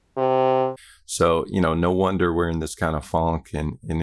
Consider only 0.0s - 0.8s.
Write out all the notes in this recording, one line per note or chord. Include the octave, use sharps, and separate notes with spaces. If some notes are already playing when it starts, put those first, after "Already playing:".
C3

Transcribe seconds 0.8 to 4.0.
So, you know, no wonder we're in this kind of funk and, and